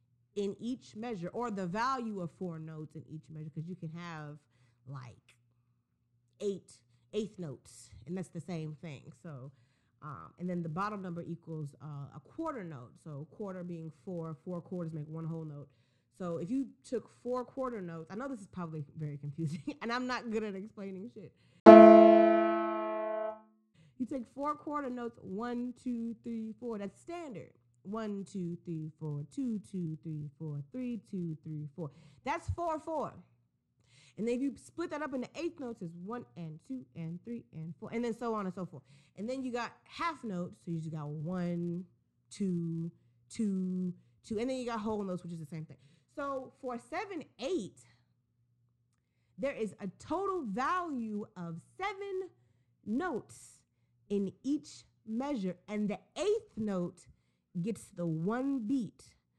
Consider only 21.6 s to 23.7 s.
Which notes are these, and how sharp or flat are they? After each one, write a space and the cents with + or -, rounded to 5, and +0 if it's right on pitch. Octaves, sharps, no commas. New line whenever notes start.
A3 -30 E4 +45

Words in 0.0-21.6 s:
in each measure, or the value of four notes in each measure, because you can have like eight eighth notes, and that's the same thing. So, um, and then the bottom number equals uh, a quarter note. So, quarter being four, four quarters make one whole note. So, if you took four quarter notes, I know this is probably very confusing, and I'm not good at explaining shit.